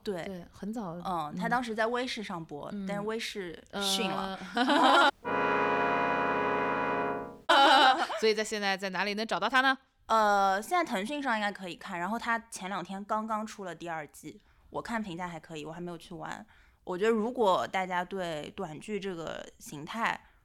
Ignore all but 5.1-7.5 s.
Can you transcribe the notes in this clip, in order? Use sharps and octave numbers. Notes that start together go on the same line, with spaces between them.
F2 C#3 G#3 A#3 B4